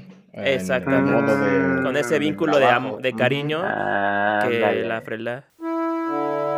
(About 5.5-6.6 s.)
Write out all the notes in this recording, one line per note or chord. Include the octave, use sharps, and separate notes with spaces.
E4
D3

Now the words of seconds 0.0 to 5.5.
Exactamente. Con ese vínculo de, de cariño que la frela.